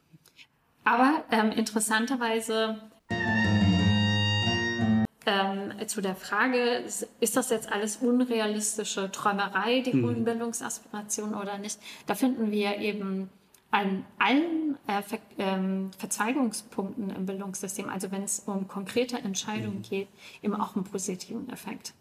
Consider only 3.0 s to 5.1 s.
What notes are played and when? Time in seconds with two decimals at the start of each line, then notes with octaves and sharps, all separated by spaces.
3.10 A#2 A#5
3.23 A2 A5
3.35 A#5
3.44 G#2
3.61 G2
3.72 G2
3.79 G#2
4.42 B2
4.46 A#2
4.81 A2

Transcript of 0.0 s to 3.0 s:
Aber ähm, interessanterweise